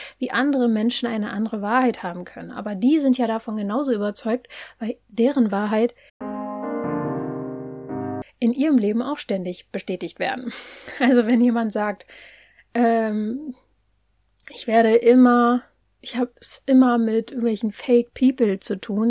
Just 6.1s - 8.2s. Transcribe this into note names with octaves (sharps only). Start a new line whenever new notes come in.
G#3 C4
A#3 D4
D3 F3
C3 D#3
G#2 C3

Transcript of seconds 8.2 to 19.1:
in ihrem Leben auch ständig bestätigt werden. Also wenn jemand sagt, ähm, ich werde immer ich habe es immer mit irgendwelchen Fake People zu tun.